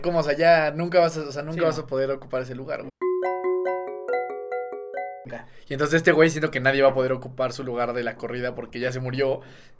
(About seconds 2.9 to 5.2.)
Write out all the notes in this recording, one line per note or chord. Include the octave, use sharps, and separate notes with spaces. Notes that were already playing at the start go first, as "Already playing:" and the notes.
F#4
C#5 F#5 B5
F#4
C#5 F#5 B5
G#4
B4 F#5
G#4
B4 F#5
G#4
C#5 F#5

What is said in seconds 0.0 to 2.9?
Como, o sea, ya nunca vas a, o sea, nunca Sí, vas no. a poder ocupar ese lugar, güey.